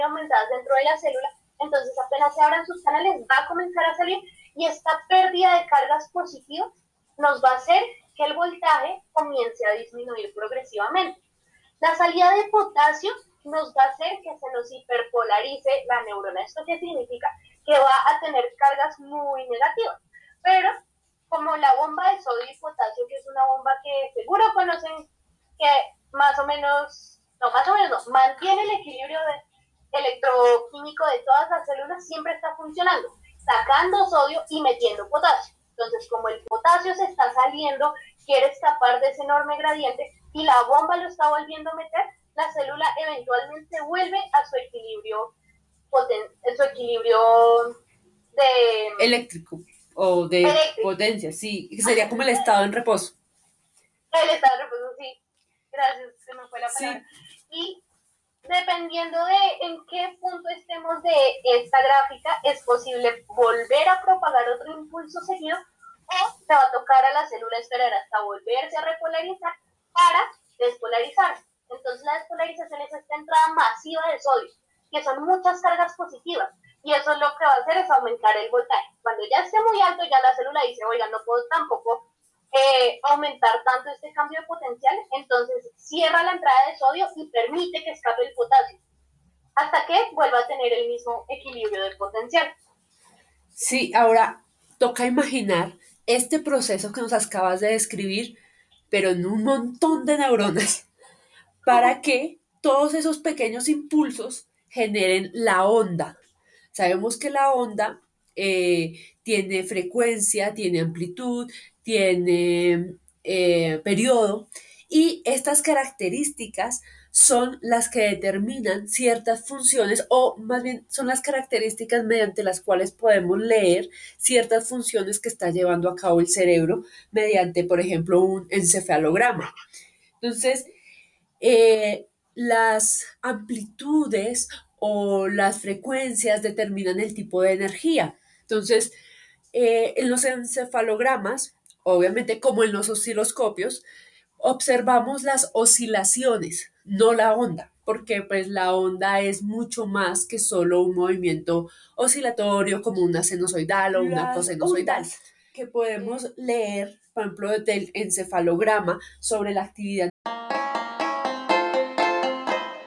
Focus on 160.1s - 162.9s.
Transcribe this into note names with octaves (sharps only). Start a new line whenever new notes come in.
A#3
C#4 E4
A#3
C#4 E4
C4
F4 A4 C5
C4
F4 A4 C5
C4
E4 G#4 C5 D#5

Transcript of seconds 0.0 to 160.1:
aumentadas dentro de la célula, entonces apenas se abran sus canales va a comenzar a salir y esta pérdida de cargas positivas nos va a hacer que el voltaje comience a disminuir progresivamente. La salida de potasio nos va a hacer que se nos hiperpolarice la neurona. ¿Esto qué significa? Que va a tener cargas muy negativas. Pero como la bomba de sodio y potasio, que es una bomba que seguro conocen que más o menos, no, más o menos no, mantiene el equilibrio electroquímico de todas las células, siempre está funcionando, sacando sodio y metiendo potasio. Entonces, como el potasio se está saliendo, quiere escapar de ese enorme gradiente y la bomba lo está volviendo a meter, la célula eventualmente vuelve a su equilibrio, su equilibrio de... Eléctrico o de potencia, sí, sería como el estado en reposo. El estado en reposo, sí. Gracias, se me fue la palabra. Y dependiendo de en qué punto estemos de esta gráfica, es posible volver a propagar otro impulso seguido o se va a tocar a la célula esperar hasta volverse a repolarizar para despolarizarse. Entonces la despolarización es esta entrada masiva de sodio, que son muchas cargas positivas y eso lo que va a hacer es aumentar el voltaje. Cuando ya esté muy alto, ya la célula dice, oiga, no puedo tampoco eh, aumentar tanto este cambio de potencial, entonces cierra la entrada de sodio y permite que escape el potasio, hasta que vuelva a tener el mismo equilibrio del potencial. Sí, ahora toca imaginar este proceso que nos acabas de describir, pero en un montón de neuronas, para que todos esos pequeños impulsos generen la onda, Sabemos que la onda eh, tiene frecuencia, tiene amplitud, tiene eh, periodo y estas características son las que determinan ciertas funciones o más bien son las características mediante las cuales podemos leer ciertas funciones que está llevando a cabo el cerebro mediante, por ejemplo, un encefalograma. Entonces, eh, las amplitudes o las frecuencias determinan el tipo de energía. Entonces, eh, en los encefalogramas, obviamente como en los osciloscopios, observamos las oscilaciones, no la onda, porque pues la onda es mucho más que solo un movimiento oscilatorio como una sinusoidal o una cosenoidal, que podemos leer, por ejemplo, del encefalograma sobre la actividad